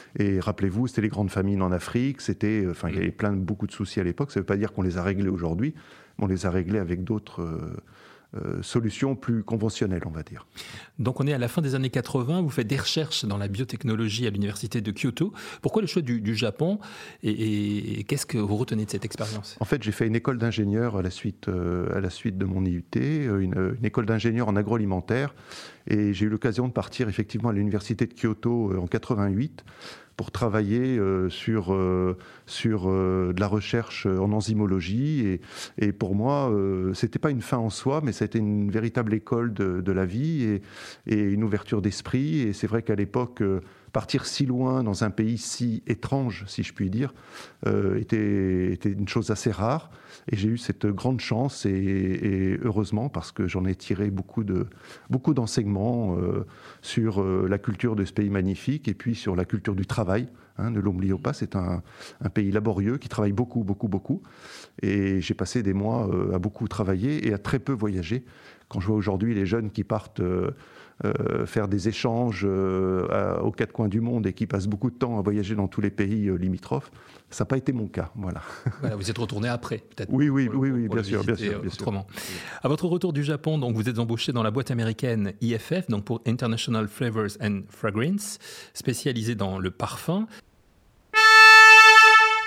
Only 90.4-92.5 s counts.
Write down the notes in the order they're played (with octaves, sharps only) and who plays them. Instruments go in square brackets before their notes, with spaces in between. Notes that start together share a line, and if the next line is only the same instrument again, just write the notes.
[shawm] A4